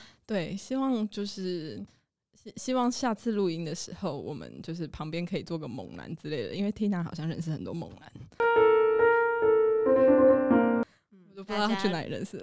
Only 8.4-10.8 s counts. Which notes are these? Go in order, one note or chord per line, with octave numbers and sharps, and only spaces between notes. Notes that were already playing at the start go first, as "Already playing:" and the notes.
Already playing: A#4
A4
A#4
A4
C4
C4
D4
C4
C4
A#3